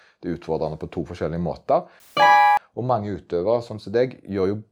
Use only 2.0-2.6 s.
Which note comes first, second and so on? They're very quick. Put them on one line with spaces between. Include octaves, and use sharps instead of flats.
D5 G#5 B5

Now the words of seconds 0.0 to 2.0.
det er utfordrende på to forskjellige måter.